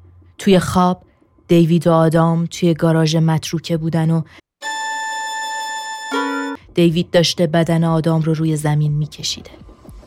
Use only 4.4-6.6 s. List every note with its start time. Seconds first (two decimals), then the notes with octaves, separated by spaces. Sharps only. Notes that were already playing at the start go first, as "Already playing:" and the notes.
4.62 A5 A6
6.11 C#4 A#4 B4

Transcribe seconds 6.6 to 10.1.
دیوید داشته بدن آدام رو روی زمین میکشیده.